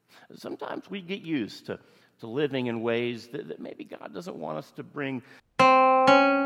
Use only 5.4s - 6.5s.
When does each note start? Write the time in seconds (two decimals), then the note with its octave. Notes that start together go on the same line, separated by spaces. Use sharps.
5.59 C4
6.07 C#4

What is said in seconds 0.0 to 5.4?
Sometimes we get used to to living in ways that, that, maybe God doesn't want us to bring